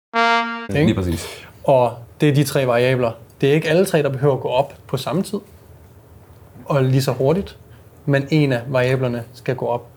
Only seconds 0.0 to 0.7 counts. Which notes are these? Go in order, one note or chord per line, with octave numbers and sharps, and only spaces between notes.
A#3